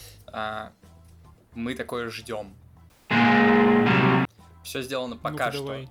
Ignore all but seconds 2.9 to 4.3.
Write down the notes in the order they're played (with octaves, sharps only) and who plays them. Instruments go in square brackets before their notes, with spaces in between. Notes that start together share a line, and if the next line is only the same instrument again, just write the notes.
[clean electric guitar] A#2 G#3 G#4
C3 F#3 G3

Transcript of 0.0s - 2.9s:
а, мы такое ждем.